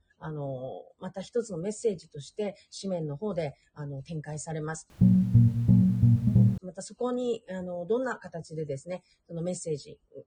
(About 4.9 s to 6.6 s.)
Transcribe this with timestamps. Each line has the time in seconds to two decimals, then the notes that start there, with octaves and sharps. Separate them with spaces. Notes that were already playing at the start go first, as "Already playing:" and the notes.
5.01 A#2 F#3
5.34 A#2
5.68 A#2 F#3
6.02 A#2
6.27 G#3
6.35 A#2 G3